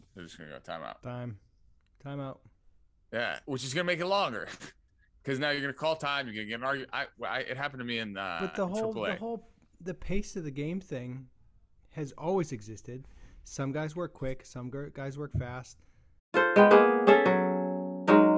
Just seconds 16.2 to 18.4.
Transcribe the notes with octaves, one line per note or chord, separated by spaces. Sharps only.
F4 A4 C5
G#3 B3 G5
A#3 B3 G#4 B4
C#4 G#4 A4 E5
F#3
F#3 G#3 D#4 A#4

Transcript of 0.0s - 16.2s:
They're just going to go timeout. Time. Timeout. Yeah, which is going to make it longer. Because now you're going to call time. You're going to get an argument. I, I, it happened to me in uh, But the whole AAA. the whole the pace of the game thing has always existed. Some guys work quick, some guys work fast,